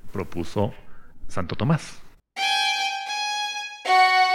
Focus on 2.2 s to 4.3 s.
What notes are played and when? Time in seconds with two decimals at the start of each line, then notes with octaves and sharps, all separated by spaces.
2.37 G5 G#5
3.06 G#5
3.84 F#4 F#5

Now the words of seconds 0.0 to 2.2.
propuso Santo Tomás